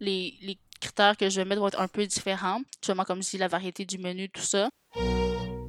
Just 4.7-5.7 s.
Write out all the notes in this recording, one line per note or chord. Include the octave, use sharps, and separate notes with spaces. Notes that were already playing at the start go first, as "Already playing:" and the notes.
B1 A#4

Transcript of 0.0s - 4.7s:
Les, les critères que je vais mettre vont être un peu différents. Justement, comme si la variété du menu, tout ça.